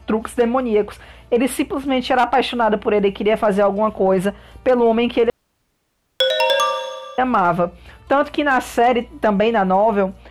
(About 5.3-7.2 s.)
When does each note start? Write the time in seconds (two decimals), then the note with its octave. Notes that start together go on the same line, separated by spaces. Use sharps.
6.20 C5
6.30 D#5
6.40 A#5
6.50 C#5
6.60 D6